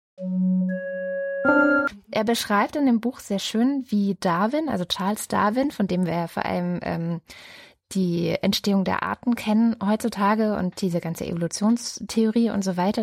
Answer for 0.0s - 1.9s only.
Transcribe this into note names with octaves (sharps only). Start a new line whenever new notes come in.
F#3
C#5
C4 D4 F6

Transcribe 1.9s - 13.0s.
er beschreibt in dem Buch sehr schön, wie Darwin, also Charles Darwin, von dem wir ja vor allem ähm, die Entstehung der Arten kennen heutzutage und diese ganze Evolutionstheorie und so weiter.